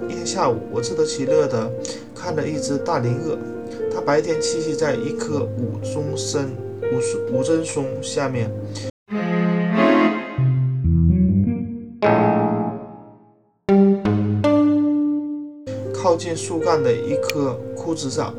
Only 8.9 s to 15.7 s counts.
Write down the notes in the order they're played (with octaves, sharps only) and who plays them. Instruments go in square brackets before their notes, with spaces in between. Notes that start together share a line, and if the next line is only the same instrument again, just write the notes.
[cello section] F3 G#3
A3 C4 C#4 D#4 F4 G#4
[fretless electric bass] C3
E2
F#3
G2
A#3
[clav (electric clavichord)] A#1 A2 G#3
[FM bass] G3
G#2
D4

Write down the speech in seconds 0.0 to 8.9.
一天下午，我自得其乐地看着一只大林鳄，它白天栖息在一棵五中参五五针松下面，